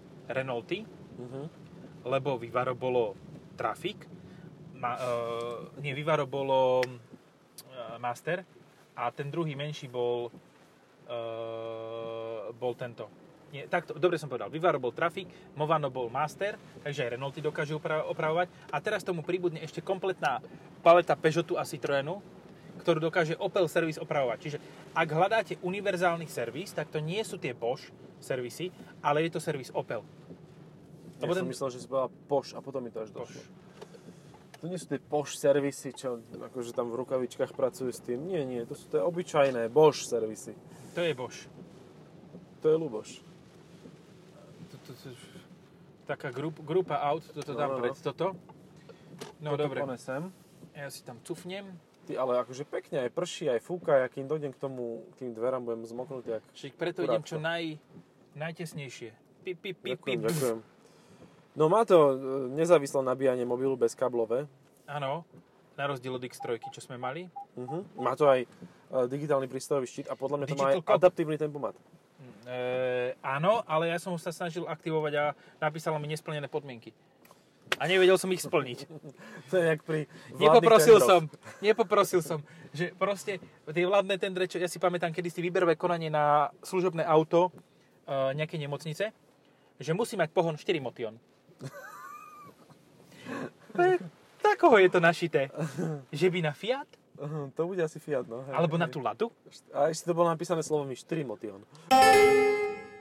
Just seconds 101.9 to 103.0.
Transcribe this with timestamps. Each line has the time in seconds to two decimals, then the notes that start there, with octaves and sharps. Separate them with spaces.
101.91 C4
102.02 A4
102.13 G#4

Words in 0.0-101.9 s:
Renaulty, Mhm. lebo Vivaro bolo Traffic, ma, uh, nie, Vivaro bolo uh, Master a ten druhý menší bol uh, bol tento. Nie, takto, dobre som povedal, Vivaro bol Traffic, Movano bol Master, takže aj Renaulty dokážu opra- opravovať a teraz tomu pribudne ešte kompletná paleta Peugeotu a Citroenu, ktorú dokáže Opel servis opravovať. Čiže ak hľadáte univerzálny servis, tak to nie sú tie Bosch servisy, ale je to servis Opel. Ja Lebo som myslel, že si povedal Poš a potom mi to až došlo. To nie sú tie Poš servisy, čo akože tam v rukavičkách pracujú s tým. Nie, nie, to sú tie obyčajné Bosch servisy. To je Bosch. To je Luboš. To, to, taká grup, grupa aut, toto No, dám no, no. pred toto. No Toto dobre, Ponesem. ja si tam cufnem. Ty, ale akože pekne, aj prší, aj fúka, ja kým dojdem k tomu, k tým dverám, budem zmoknutý. Jak... Čiže preto idem čo Kurátko. naj, najtesnejšie. Pip, pip, pip, Ďakujem, pip. ďakujem. No má to e, nezávislé nabíjanie mobilu bez kablové. Áno, na rozdiel od X3, čo sme mali. Uh-huh. Má to aj e, digitálny prístrojový štít a podľa mňa to má aj Digital adaptívny tempomat. E, áno, ale ja som sa snažil aktivovať a napísala mi nesplnené podmienky. A nevedel som ich splniť. To je jak pri Nepoprosil tendroch. som, nepoprosil som, že proste tie vládne tendre, čo ja si pamätám, kedy si výberové konanie na služobné auto e, nejaké nemocnice, že musí mať pohon 4 motion. Na koho je to našité? Že by na Fiat? To bude asi Fiat, no. Hej, Alebo na hej. tú Ladu? A ešte to bolo napísané slovami 4 motion.